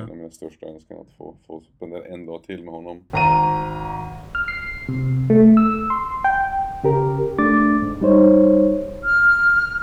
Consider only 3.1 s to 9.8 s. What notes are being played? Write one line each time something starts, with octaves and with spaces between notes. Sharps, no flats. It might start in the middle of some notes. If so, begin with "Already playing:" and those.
G#1 A#5 D#7
F6
C7
C3
A3
E6
C6
G5
C#3 G4 A#4
A3 D4 D6 A6
G#2
G3 D#4 C5 C#5
F6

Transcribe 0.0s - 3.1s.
en av mina största önskan att få, få spendera en dag till med honom.